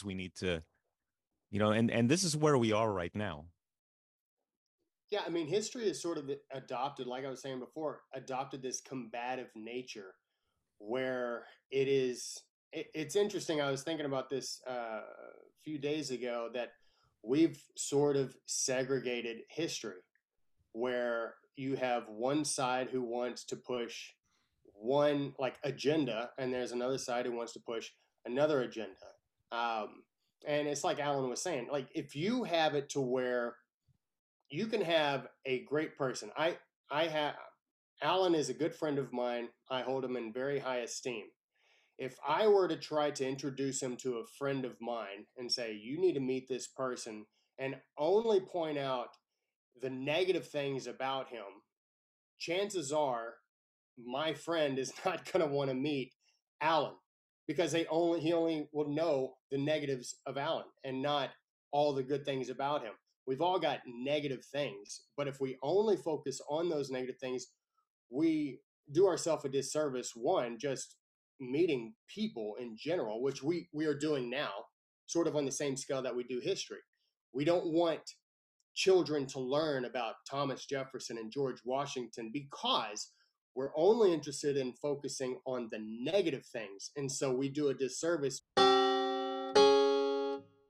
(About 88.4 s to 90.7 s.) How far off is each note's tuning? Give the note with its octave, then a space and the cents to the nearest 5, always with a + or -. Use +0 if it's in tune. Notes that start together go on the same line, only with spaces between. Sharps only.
C4 +45 G4 -25
C#4 +0 G#4 +0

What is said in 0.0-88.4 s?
We need to, you know, and, and this is where we are right now. Yeah, I mean, history is sort of adopted, like I was saying before, adopted this combative nature where it is it, it's interesting i was thinking about this uh, a few days ago that we've sort of segregated history where you have one side who wants to push one like agenda and there's another side who wants to push another agenda um, and it's like alan was saying like if you have it to where you can have a great person i i have Alan is a good friend of mine. I hold him in very high esteem. If I were to try to introduce him to a friend of mine and say, you need to meet this person, and only point out the negative things about him, chances are my friend is not going to want to meet Alan because they only he only will know the negatives of Alan and not all the good things about him. We've all got negative things, but if we only focus on those negative things, we do ourselves a disservice one just meeting people in general which we we are doing now sort of on the same scale that we do history we don't want children to learn about thomas jefferson and george washington because we're only interested in focusing on the negative things and so we do a disservice